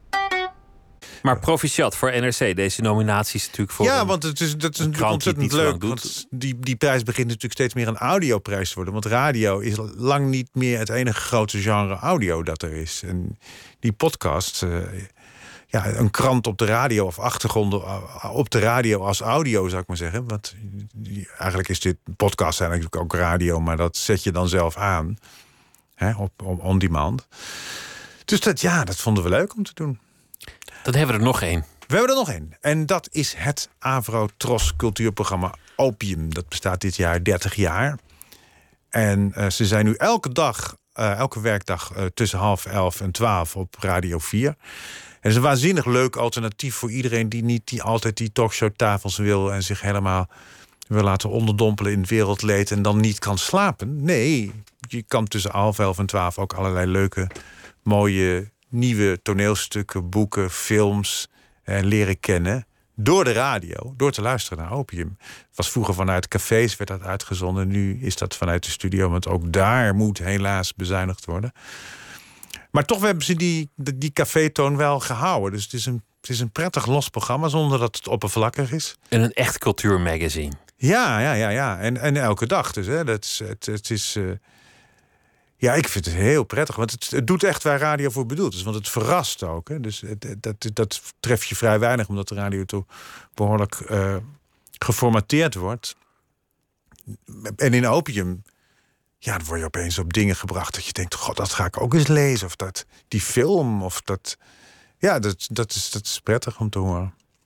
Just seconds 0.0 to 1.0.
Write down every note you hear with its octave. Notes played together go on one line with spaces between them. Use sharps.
G4
F#4